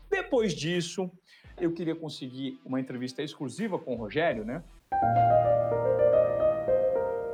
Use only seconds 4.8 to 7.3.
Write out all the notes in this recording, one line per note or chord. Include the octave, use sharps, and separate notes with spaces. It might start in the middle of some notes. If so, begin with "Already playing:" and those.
G5
A#2 F5
F5
D#5
D5
A#4
C5
D5
D#5
D#5
C5
A#4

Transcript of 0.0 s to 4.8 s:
Depois disso, eu queria conseguir uma entrevista exclusiva com o Rogério, né?